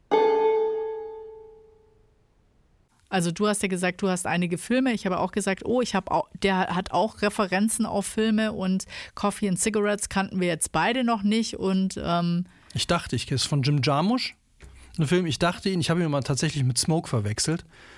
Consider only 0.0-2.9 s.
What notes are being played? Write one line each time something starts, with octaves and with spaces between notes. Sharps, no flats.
G#4 A4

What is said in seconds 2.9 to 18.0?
Also du hast ja gesagt, du hast einige Filme. Ich habe auch gesagt, oh, ich habe auch, der hat auch Referenzen auf Filme und Coffee and Cigarettes kannten wir jetzt beide noch nicht und ähm, Ich dachte, ich ist von Jim Jarmusch. ein Film, ich dachte ihn, ich habe ihn mal tatsächlich mit Smoke verwechselt.